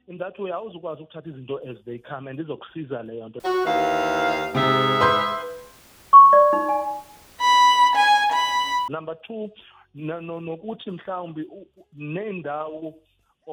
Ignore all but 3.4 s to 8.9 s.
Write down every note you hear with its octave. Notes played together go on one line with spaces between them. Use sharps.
F#4
D#2 E3 F5
G#2 C3 G#4 E5
B4 C6 G6
C#6
D5
D#4
G#5
B5
G#5
B5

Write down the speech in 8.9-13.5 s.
Number two nokuthi mhlawumbi nendawo